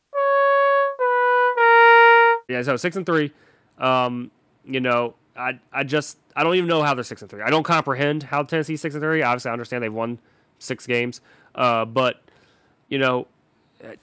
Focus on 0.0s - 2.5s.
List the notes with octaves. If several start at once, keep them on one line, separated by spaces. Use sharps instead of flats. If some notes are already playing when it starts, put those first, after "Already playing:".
C#5
B4
A#4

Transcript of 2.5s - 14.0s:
Yeah, so six and three. Um, you know, I I just I don't even know how they're six and three. I don't comprehend how Tennessee's six and three. Obviously, I understand they've won six games, uh, but you know,